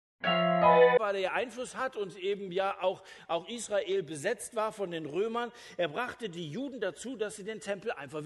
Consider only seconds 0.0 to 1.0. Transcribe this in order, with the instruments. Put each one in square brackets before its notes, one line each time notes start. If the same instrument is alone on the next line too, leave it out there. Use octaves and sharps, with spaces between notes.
[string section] F3 [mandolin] C#5 E5 F5
[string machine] B4 F#5 A6 [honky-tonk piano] D#5 G#5 B5